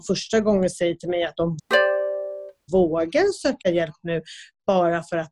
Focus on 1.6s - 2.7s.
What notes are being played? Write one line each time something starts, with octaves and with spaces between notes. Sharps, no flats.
G4 C5 D5